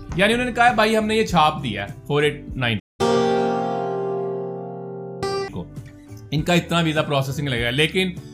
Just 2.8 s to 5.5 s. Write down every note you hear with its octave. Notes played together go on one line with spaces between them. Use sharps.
C3 F3 A#3 C#4 G4
G4